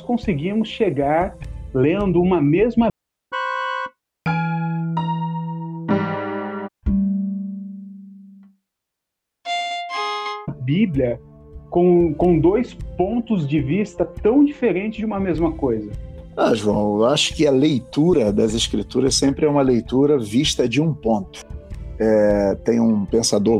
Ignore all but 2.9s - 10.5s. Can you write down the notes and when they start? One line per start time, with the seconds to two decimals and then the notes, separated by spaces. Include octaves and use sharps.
3.32 C5 B5 C#6 F#6
4.26 E3 G#5 F6 D7
4.97 A#5
5.88 G#2 G3
6.86 G3 A3
9.47 F5
9.90 G#4 C6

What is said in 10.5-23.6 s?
Bíblia com, com dois pontos de vista tão diferentes de uma mesma coisa? Ah, João, eu acho que a leitura das escrituras sempre é uma leitura vista de um ponto. É, tem um pensador